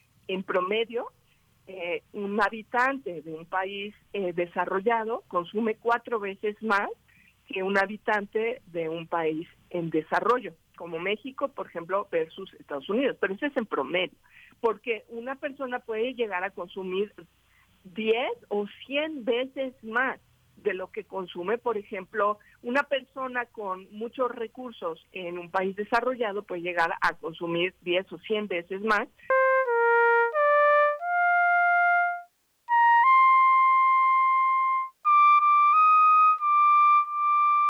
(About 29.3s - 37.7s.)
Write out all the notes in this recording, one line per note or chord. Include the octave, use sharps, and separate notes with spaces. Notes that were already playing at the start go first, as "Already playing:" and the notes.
Already playing: C5
A#4
D5
F5
A#5
C6
D6
D6
D#6
D6
D6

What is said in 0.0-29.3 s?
En promedio, eh, un habitante de un país eh, desarrollado consume cuatro veces más que un habitante de un país en desarrollo, como México, por ejemplo, versus Estados Unidos. Pero eso es en promedio, porque una persona puede llegar a consumir 10 o 100 veces más de lo que consume, por ejemplo, una persona con muchos recursos en un país desarrollado puede llegar a consumir 10 o 100 veces más